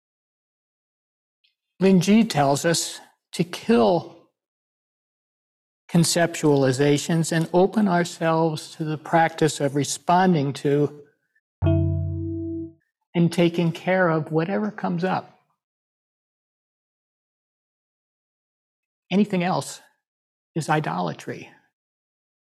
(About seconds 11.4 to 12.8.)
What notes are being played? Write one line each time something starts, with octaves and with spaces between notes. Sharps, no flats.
F#2 D3 E4